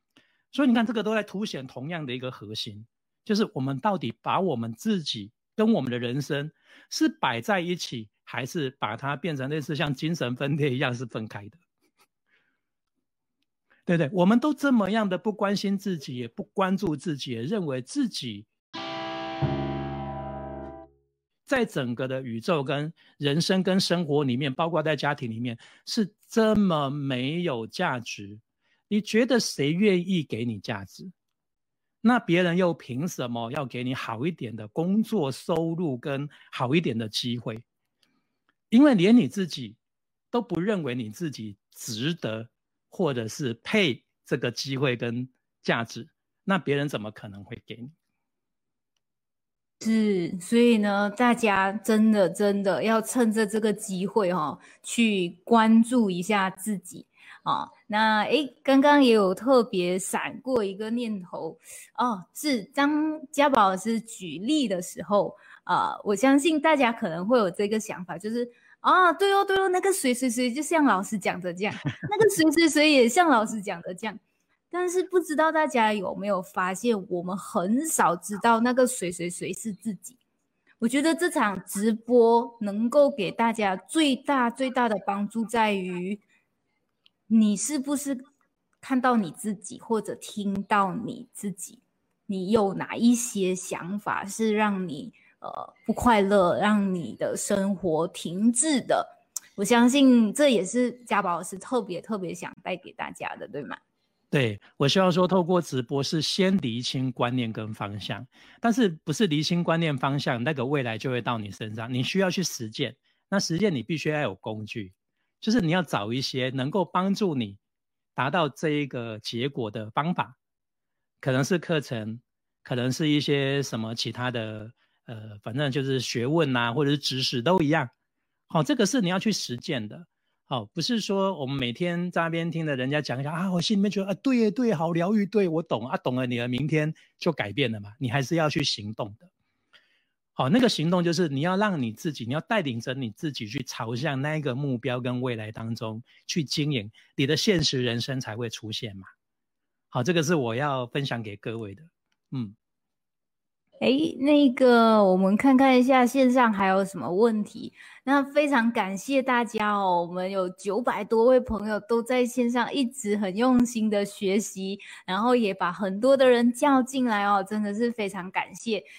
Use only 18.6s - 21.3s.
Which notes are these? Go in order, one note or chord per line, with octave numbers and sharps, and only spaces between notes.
E4 G4
C#2